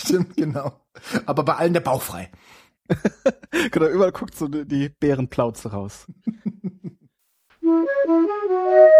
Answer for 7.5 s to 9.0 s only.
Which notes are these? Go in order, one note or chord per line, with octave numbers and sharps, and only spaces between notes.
E4
C#5
E4
G#4
F#4
D#5